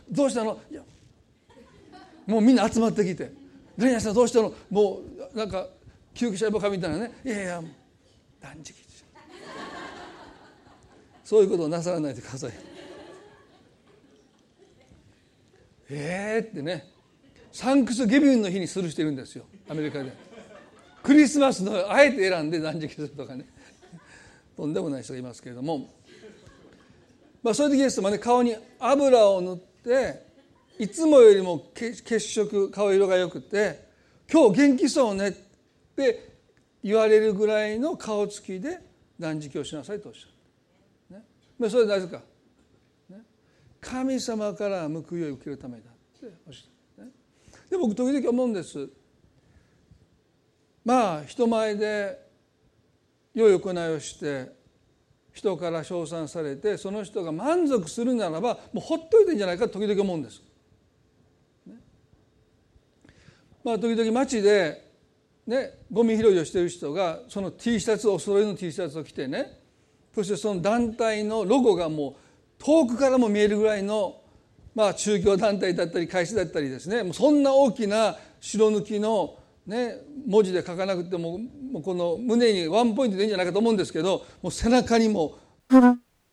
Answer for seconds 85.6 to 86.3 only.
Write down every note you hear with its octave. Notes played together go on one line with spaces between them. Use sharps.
C4
B3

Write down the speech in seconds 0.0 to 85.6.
どうしたの？いやもうみんな集まってきて「何々さんどうしたの?」もうなんか救急車呼ぼうかみたいなね「いやいや断食そういうことをなさらないでください。えーってねサンクスギビングの日にする人いるんですよアメリカで。クリスマスのあえて選んで断食するとかね。とんでもない人がいますけれども。まあそういう時ですとね顔に油を塗っていつもよりも血色顔色が良くて今日元気そうねって言われるぐらいの顔つきで断食をしなさいとおっしゃるまあ、それはなぜか、神様から報いを受けるためだって、で僕時々思うんです。まあ人前で良い行いをして人から称賛されてその人が満足するならばもうほっといてんじゃないか時々思うんです。まあ時々街で ねゴミ拾いをしている人がその T シャツお揃いの T シャツを着てね。そしてその団体のロゴがもう遠くからも見えるぐらいのまあ宗教団体だったり会社だったりですねそんな大きな白抜きのね文字で書かなくてももうこの胸にワンポイントでいいんじゃないかと思うんですけどもう背中にも